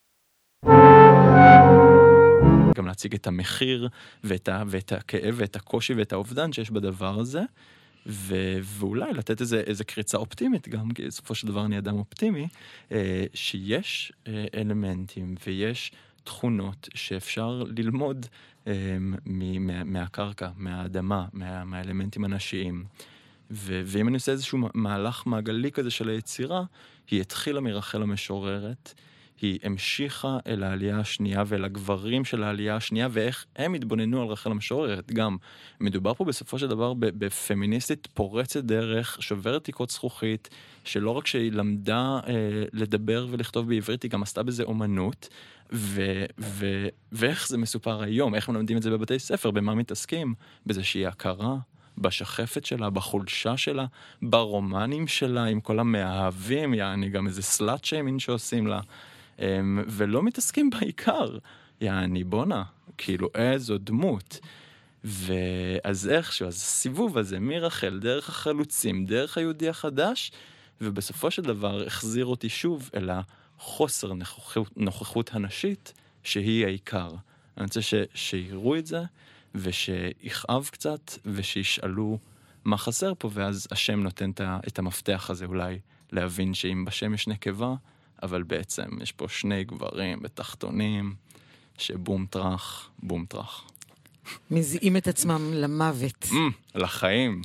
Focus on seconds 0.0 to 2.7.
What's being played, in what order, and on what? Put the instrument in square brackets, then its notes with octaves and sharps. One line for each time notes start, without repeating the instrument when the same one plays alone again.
[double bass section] F#2 C#3 C4 [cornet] A4
[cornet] F#5
A#4
[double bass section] C#2 E3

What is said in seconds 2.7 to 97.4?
גם להציג את המחיר ואת, ה, ואת הכאב ואת הקושי ואת האובדן שיש בדבר הזה, ו, ואולי לתת איזה, איזה קריצה אופטימית גם, כי בסופו של דבר אני אדם אופטימי, אה, שיש אה, אלמנטים ויש תכונות שאפשר ללמוד מ- מה- מהקרקע, מהאדמה, מה- מהאלמנטים הנשיים. ו- ואם אני עושה איזשהו מהלך מעגלי כזה של היצירה, היא התחילה מרחל המשוררת, היא המשיכה אל העלייה השנייה ואל הגברים של העלייה השנייה, ואיך הם התבוננו על רחל המשוררת. גם מדובר פה בסופו של דבר בפמיניסטית פורצת דרך, שוברת תקרות זכוכית, שלא רק שהיא למדה אה, לדבר ולכתוב בעברית, היא גם עשתה בזה אומנות. ו- ו- ואיך זה מסופר היום, איך מלמדים את זה בבתי ספר, במה מתעסקים? בזה שהיא הכרה, בשחפת שלה, בחולשה שלה, ברומנים שלה, עם כל המאהבים, יעני גם איזה סלאט שיימין שעושים לה, אמ, ולא מתעסקים בעיקר. יעני בואנה, כאילו איזו דמות. ואז איכשהו, אז הסיבוב הזה מרחל, דרך החלוצים, דרך היהודי החדש, ובסופו של דבר החזיר אותי שוב אל החוסר נוכחות, נוכחות הנשית, שהיא העיקר. אני רוצה ש, שיראו את זה, ושיכאב קצת, ושישאלו מה חסר פה, ואז השם נותן את המפתח הזה אולי להבין שאם בשם יש נקבה, אבל בעצם יש פה שני גברים בתחתונים, שבום טראח, בום טראח. מזיעים את עצמם למוות, Mm, לחיים.